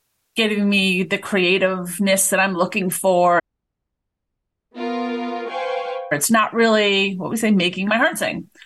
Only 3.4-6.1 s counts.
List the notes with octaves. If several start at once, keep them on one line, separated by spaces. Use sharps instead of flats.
B3 F4 A#4
B4 C5 F5 G5 G#5 C#6